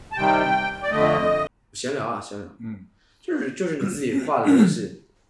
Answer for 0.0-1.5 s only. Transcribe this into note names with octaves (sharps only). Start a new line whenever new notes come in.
A5
C3 D#3 G3 G5
D5
F2 D3 A3 D#5